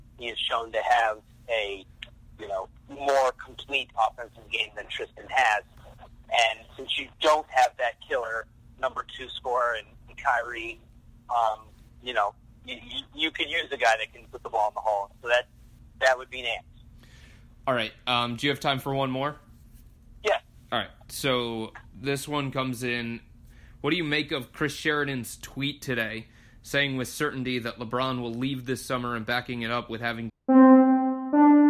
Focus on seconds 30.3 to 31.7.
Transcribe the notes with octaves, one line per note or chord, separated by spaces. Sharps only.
C4
D4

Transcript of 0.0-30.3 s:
he has shown to have a you know more complete offensive game than Tristan has. And since you don't have that killer number two scorer in, in Kyrie, um, you know you, you, you could use a guy that can put the ball in the hole. So that that would be Nance. All right. Um, do you have time for one more? Yeah. All right. So this one comes in. What do you make of Chris Sheridan's tweet today saying with certainty that LeBron will leave this summer and backing it up with having